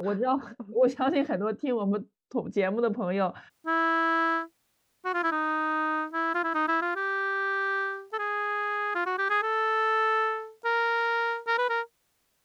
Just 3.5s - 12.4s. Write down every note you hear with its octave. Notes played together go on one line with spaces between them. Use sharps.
E4
F#4
F4
E4
D#4
E4
F4
E4
D#4
E4
F4
G4
A4
G#4
F4
F#4
G4
G#4
A4
A#4
A#4
B4
A#4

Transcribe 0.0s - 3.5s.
我知道，我相信很多听我们同节目的朋友，